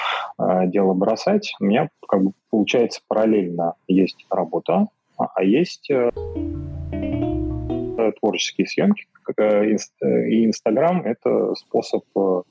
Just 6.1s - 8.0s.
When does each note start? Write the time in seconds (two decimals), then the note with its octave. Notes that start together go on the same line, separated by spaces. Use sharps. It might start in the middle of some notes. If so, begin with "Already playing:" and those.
6.16 E2 G#4 A#4
6.35 E2 D4 E4
6.55 C#3
6.74 E2
6.93 G3 D4 E4
7.02 C#4 D#4
7.12 A#2 D4 E4
7.22 D#4 F4
7.31 C2
7.50 A#2
7.70 B3 E4 F#4